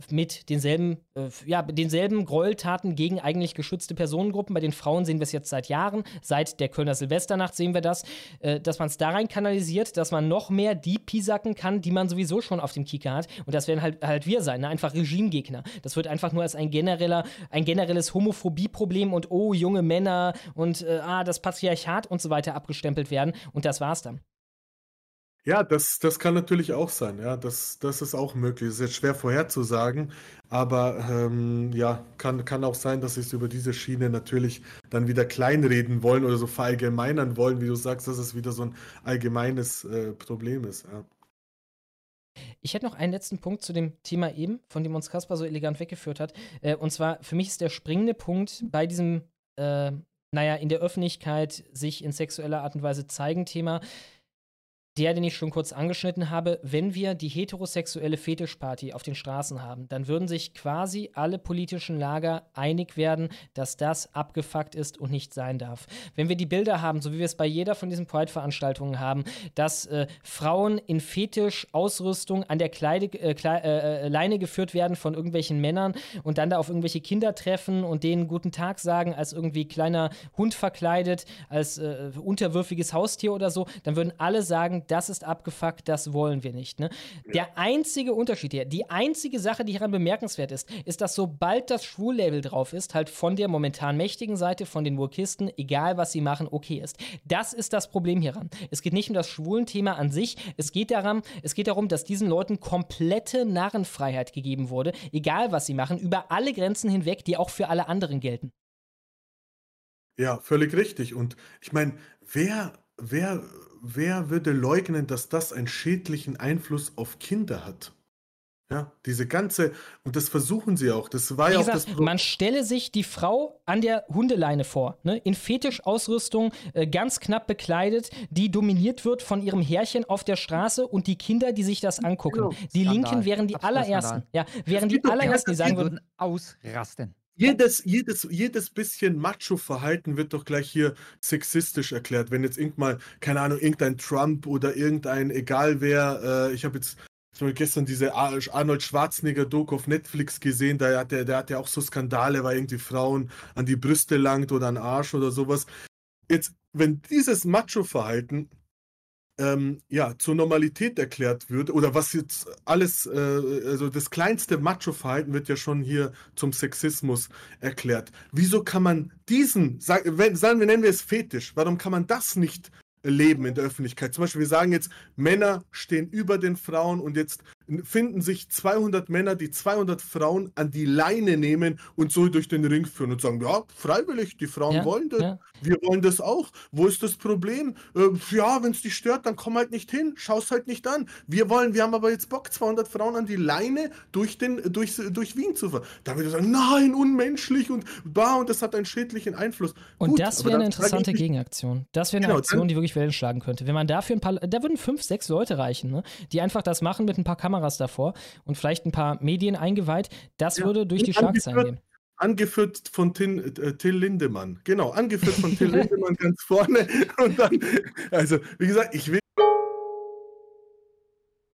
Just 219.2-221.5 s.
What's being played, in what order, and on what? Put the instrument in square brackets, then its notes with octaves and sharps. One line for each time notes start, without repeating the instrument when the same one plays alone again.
[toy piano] G#4 A4 C#5 E5 G#5